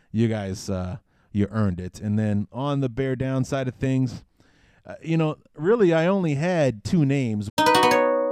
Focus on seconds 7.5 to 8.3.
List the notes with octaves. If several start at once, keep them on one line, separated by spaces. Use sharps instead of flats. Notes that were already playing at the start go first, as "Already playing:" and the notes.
D#4
B4
F#4
B3
C#5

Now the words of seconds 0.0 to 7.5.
You guys, uh, you earned it. And then on the bear down side of things, uh, you know, really, I only had two names.